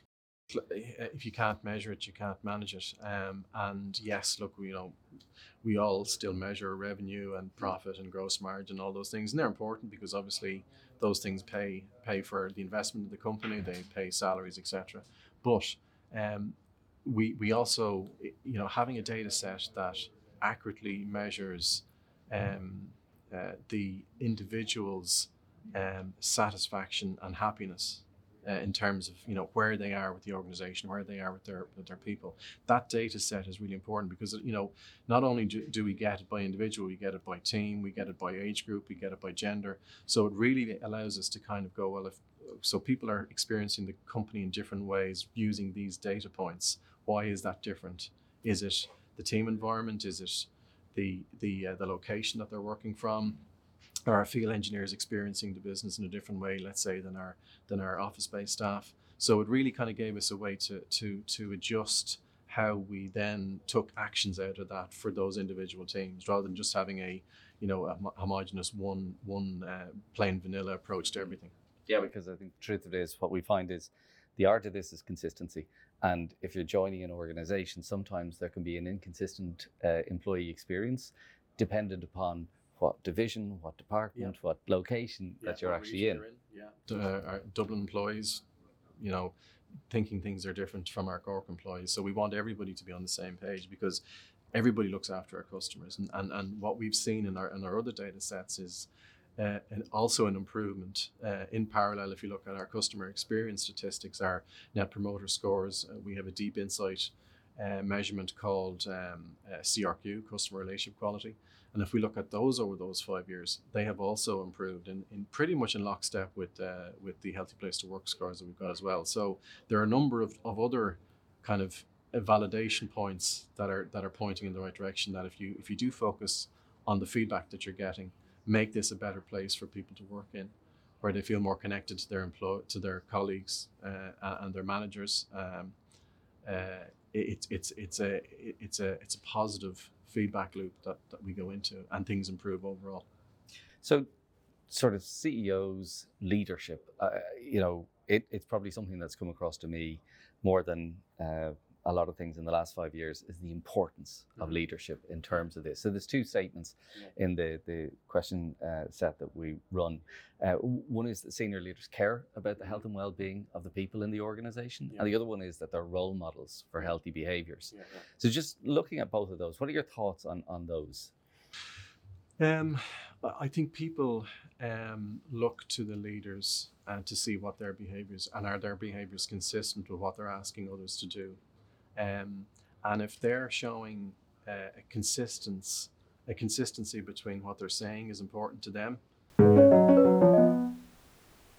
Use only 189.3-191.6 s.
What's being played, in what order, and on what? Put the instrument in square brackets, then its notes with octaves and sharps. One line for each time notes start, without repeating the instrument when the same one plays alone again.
[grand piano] G#2
[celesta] B4
[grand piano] C#4 [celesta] C#5
[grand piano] F#3 [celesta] D#5
[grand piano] C#4 [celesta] C#5
[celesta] B4
[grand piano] F#3
[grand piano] F3 [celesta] C#5
[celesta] D#5
[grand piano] B3